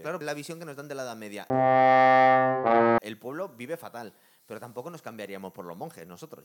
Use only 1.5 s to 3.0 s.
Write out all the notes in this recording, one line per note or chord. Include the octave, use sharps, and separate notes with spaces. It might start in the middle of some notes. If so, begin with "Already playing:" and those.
Already playing: C3
A#2